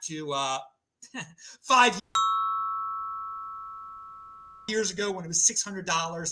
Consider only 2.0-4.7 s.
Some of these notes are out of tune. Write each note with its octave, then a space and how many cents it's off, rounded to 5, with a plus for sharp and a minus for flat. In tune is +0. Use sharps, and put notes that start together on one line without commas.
C#6 +5 E6 +0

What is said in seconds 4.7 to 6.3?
years ago when it was six hundred dollars,